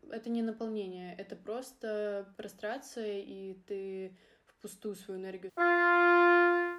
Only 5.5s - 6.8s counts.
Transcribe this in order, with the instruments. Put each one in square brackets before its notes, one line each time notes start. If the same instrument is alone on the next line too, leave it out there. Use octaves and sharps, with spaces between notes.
[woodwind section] F4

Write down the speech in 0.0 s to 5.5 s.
это не наполнение, это просто прострация, и ты впустую свою энергию